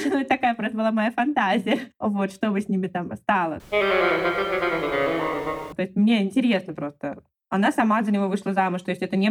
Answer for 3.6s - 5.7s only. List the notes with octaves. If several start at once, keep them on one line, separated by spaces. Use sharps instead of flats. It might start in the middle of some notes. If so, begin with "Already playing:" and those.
G#3
G3
F#3
F3
E3
F3
G3
F#3
F3
E3
D3
C#3
E3
D#3
D3
D#3